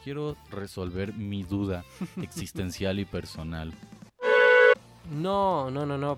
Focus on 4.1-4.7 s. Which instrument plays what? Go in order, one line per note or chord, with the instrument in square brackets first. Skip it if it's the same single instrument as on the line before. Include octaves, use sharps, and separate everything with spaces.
[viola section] A4 C#5 [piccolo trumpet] B4